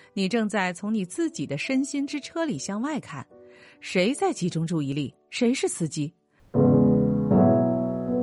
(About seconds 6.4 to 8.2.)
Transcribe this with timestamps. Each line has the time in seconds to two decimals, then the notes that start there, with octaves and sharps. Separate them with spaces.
6.54 E2 C#3 G#3 B3
7.30 B2 F#3 B3 E4 G#4
8.08 B3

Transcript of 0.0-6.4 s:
你正在从你自己的身心之车里向外看。谁在集中注意力？谁是司机？